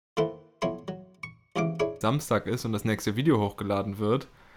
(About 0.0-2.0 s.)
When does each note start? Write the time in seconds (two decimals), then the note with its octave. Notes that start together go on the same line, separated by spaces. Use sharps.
0.17 D#3 A#3 E4 A4 B4 C5
0.62 B1 F3 E4 C#5 C6
0.88 F#3
1.23 C#6
1.56 D#2 G#2 C#3 E3 F5 D6
1.80 D4 E4 G#4 C#5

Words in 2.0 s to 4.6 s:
Samstag ist und das nächste Video hochgeladen wird,